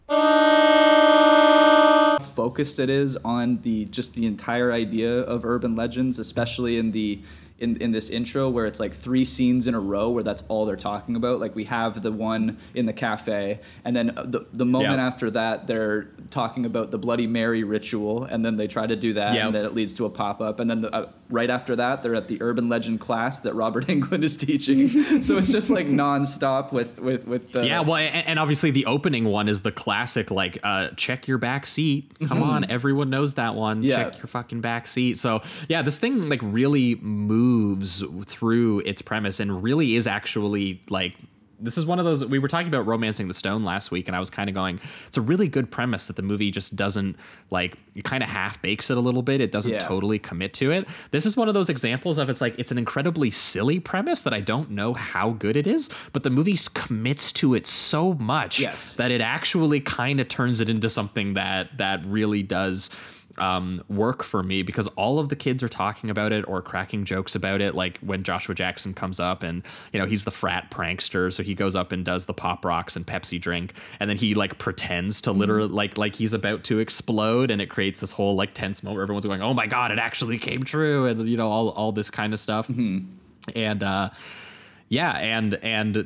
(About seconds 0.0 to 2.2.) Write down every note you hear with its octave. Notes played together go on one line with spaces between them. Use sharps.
D4 D#4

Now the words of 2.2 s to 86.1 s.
focused it is on the just the entire idea of urban legends, especially in the in, in this intro where it's like three scenes in a row where that's all they're talking about. Like we have the one in the cafe, and then the, the moment Yeah. after that, they're talking about the Bloody Mary ritual, and then they try to do that, Yeah. and then it leads to a pop up. And then the, uh, right after that, they're at the urban legend class that Robert Englund is teaching. so it's just like nonstop with, with, with the. Yeah, well, and, and obviously the opening one is the classic, like, uh, check your back seat. Come on, everyone knows that one. Mm-hmm. Yeah. Check your fucking back seat. So, yeah, this thing like really moves through its premise and really is actually like this is one of those we were talking about romancing the stone last week and i was kind of going it's a really good premise that the movie just doesn't like it kind of half bakes it a little bit it doesn't Yeah. totally commit to it this is one of those examples of it's like it's an incredibly silly premise that i don't know how good it is but the movie commits to it so much Yes. that it actually kind of turns it into something that that really does um, work for me because all of the kids are talking about it or cracking jokes about it. Like when Joshua Jackson comes up and, you know, he's the frat prankster. So he goes up and does the pop rocks and Pepsi drink. And then he like pretends to literally like, like he's about to explode. And it creates this whole like tense moment where everyone's going, oh my God, it actually came true. And, you know, all, all this kind of stuff. And, uh, yeah, and and